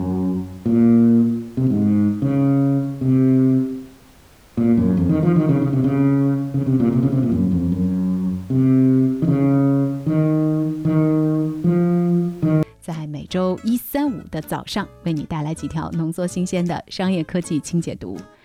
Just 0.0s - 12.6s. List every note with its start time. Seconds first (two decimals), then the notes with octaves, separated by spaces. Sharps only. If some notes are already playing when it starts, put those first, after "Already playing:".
Already playing: F#2
0.66 A#2
1.57 C3
1.70 G#2
2.22 C#3
3.01 C3
4.57 A#2
4.77 F#2
4.97 F2
5.09 D#3
5.23 F3
5.36 D#3
5.49 C#3
5.62 C#3
5.73 C3
5.84 C#3
6.54 C#3
6.66 C3
6.80 A#2
6.93 C3
7.03 C#3
7.12 C3
7.23 A#2
7.32 F#2
7.52 F2
7.72 F#2
8.50 C3
9.22 D#3
9.28 C#3
10.06 D#3
10.85 D#3
11.64 F3
12.42 D#3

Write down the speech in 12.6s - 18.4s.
在每周一、三、五的早上为你带来几条浓缩新鲜的商业科技轻解读。